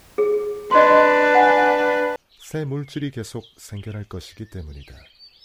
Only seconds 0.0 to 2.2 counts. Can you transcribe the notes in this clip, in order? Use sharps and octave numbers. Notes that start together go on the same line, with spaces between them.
G#4
D4 B4 D#5 C6
F#5 G#5